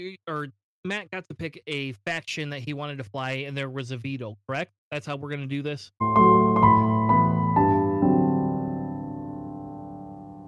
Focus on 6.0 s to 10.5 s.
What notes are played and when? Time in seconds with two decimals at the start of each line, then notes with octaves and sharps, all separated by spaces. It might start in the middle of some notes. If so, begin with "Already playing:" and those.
Already playing: A2 C6
6.16 F#3 A3 C6
6.56 C6
6.63 A2 B5
7.09 E3 B3 B5
7.56 G2 A5
8.02 D3 F#3 C4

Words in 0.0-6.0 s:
or Matt got to pick a faction that he wanted to fly, and there was a veto. Correct? That's how we're gonna do this.